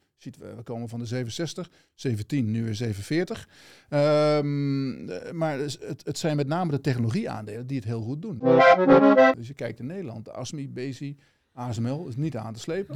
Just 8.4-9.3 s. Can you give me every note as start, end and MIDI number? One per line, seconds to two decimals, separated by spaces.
8.43 8.58 48
8.43 8.58 52
8.43 8.58 60
8.59 8.72 72
8.59 8.72 76
8.59 8.72 77
8.59 8.72 79
8.59 8.72 84
8.75 8.84 54
8.87 8.98 50
8.87 8.98 53
8.87 8.98 55
8.87 8.98 60
8.87 8.98 61
8.99 9.13 56
8.99 9.13 61
9.17 9.30 60
9.17 9.30 72
9.17 9.30 76